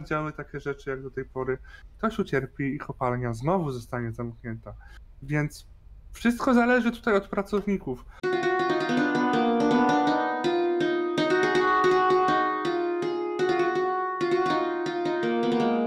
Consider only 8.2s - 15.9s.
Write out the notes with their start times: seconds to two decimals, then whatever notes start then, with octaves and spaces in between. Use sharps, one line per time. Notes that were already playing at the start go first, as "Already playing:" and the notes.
8.23 F#4
8.33 F4
8.43 F#4
8.59 F4
8.69 D#4
8.80 F4
8.89 B3
8.97 D4
9.15 B3
9.33 A#3
9.60 D4
9.71 B3
9.89 D4
10.07 D#4
10.44 F4
10.80 D#4
11.18 D#4
11.30 F#4
11.43 G#4
11.55 F#4
11.84 F#4
11.91 G#4
12.10 F#4
12.28 D#4
12.65 F4
13.02 G#4
13.39 F#4
13.49 F4
13.59 F#4
13.75 F#4
14.21 F4
14.31 F#4
14.46 D#4 F4
14.86 F4
15.05 D#4
15.23 A#3
15.43 B3
15.52 A#3
15.60 G#3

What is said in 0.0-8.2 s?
działy takie rzeczy jak do tej pory, ktoś ucierpi i kopalnia znowu zostanie zamknięta. Więc wszystko zależy tutaj od pracowników.